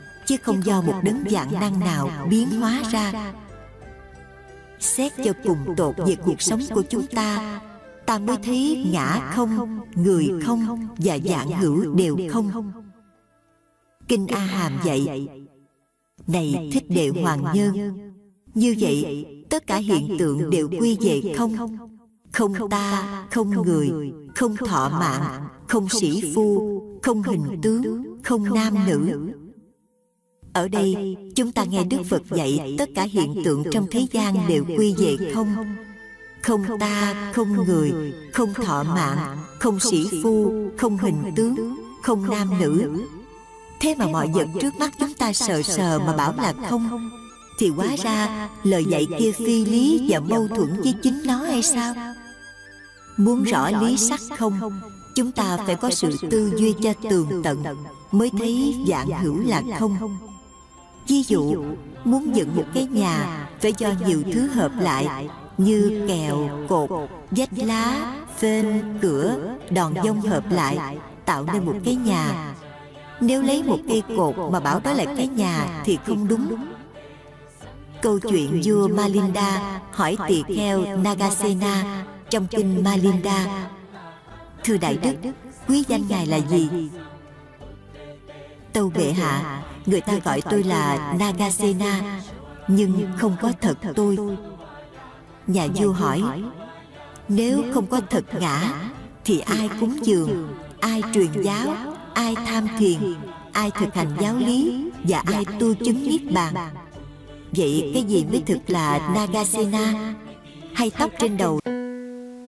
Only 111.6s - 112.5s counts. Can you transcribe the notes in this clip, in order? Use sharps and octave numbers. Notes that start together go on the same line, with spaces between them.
B3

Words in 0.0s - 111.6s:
chứ không do một đấng dạng năng nào biến hóa ra xét cho cùng tột về cuộc sống của chúng ta ta mới thấy ngã không người không và dạng hữu đều không. kinh a hàm dạy này thích đệ hoàng nhân như vậy tất cả hiện tượng đều quy về không. không. Ta không người không thọ mạng không sĩ phu không hình tướng không nam nữ ở đây, chúng ta nghe đức phật dạy tất cả hiện tượng trong thế gian đều quy về không. Không ta, không người, không thọ mạng, không sĩ phu, không hình tướng, không nam nữ. Thế mà mọi vật trước mắt chúng ta sờ sờ mà bảo là không. Thì hóa ra, lời dạy kia phi lý và mâu thuẫn với chính nó hay sao? Muốn rõ lý sắc không, chúng ta phải có sự tư duy cho tường tận, mới thấy dạng hữu là không ví dụ, muốn dựng một cái nhà phải do nhiều thứ hợp lại, như kèo cột, vách lá, phên, cửa, đòn dông hợp lại, tạo nên một cái nhà. Nếu lấy một cây cột mà bảo đó là cái nhà thì không đúng. Câu chuyện vua Malinda hỏi tỳ kheo Nagasena trong kinh Malinda, thưa đại đức, quý danh ngài là gì? Tâu bệ hạ. người ta gọi tôi là Nagasena nhưng không có thật tôi. nhà vua hỏi nếu không có thật ngã thì ai cúng dường? ai truyền giáo? ai tham thiền? ai thực hành giáo lý? và ai tu chứng niết bàn? Vậy cái gì mới thực là nagasena? Hay tóc trên đầu